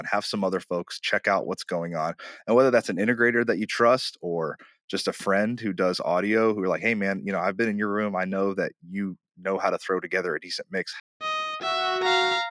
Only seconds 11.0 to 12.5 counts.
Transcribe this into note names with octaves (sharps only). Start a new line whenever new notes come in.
D#5
F#4 E5
F5 A#5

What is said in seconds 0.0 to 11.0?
Have some other folks check out what's going on. And whether that's an integrator that you trust or just a friend who does audio who are like, hey, man, you know, I've been in your room. I know that you know how to throw together a decent mix.